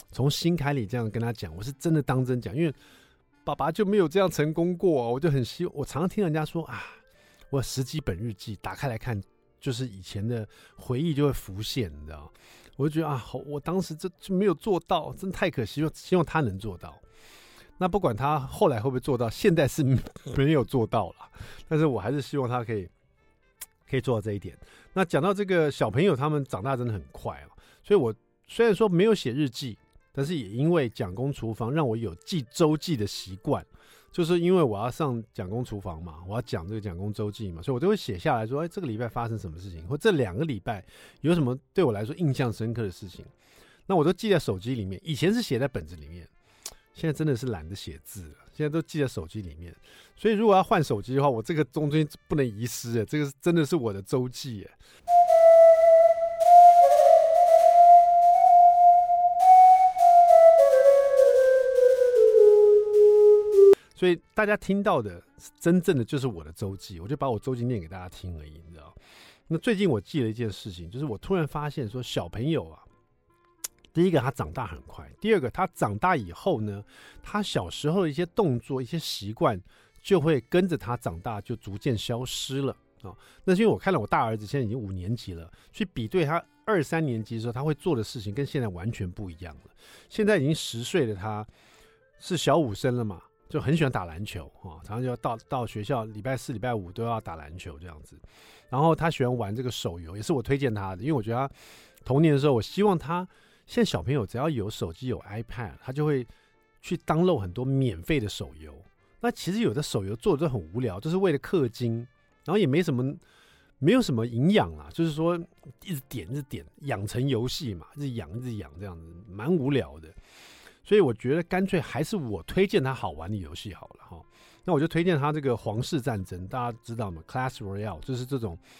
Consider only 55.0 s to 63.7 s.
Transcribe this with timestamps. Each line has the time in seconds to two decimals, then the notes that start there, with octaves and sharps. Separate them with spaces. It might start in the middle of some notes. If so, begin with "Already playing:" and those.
55.08 F5
55.28 E5
56.41 E5
56.45 F5
56.83 C#5
56.90 D5
56.97 D#5
57.04 E5
57.34 F5
57.46 E5
57.59 F5
58.23 F5
58.33 F#5
58.45 F5
59.40 F#5
59.99 F5
60.28 E5
60.58 C#5
60.71 C5
60.84 C#5
61.18 C5
61.25 B4
61.34 C5
61.76 B4
61.89 C5
61.95 B4
62.15 A4
62.27 A4
62.36 G#4
62.94 G#4
63.53 G4